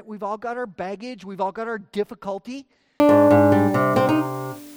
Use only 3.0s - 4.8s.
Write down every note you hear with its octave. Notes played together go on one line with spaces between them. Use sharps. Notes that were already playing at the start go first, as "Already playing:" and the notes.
Already playing: D4
G#2
G#2
G3
C3
C3 C4
D#4